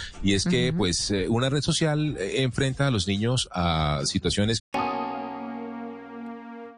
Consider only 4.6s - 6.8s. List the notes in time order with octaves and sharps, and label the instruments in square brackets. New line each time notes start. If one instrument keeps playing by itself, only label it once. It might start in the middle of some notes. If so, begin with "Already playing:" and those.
[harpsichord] B1 [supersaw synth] A#3 [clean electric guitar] C#4 [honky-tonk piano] G#5 A5 D#6